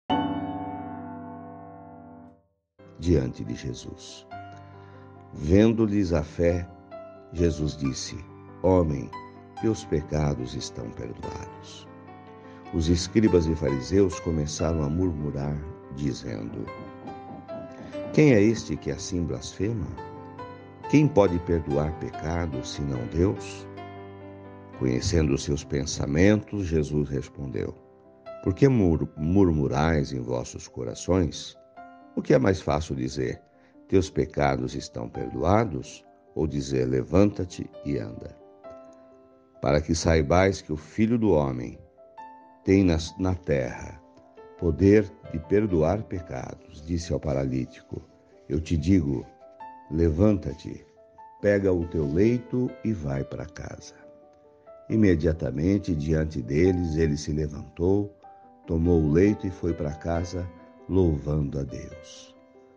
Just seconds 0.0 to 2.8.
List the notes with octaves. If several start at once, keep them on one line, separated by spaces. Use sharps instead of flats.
E2 G2 C#4 F#5 A5 F#7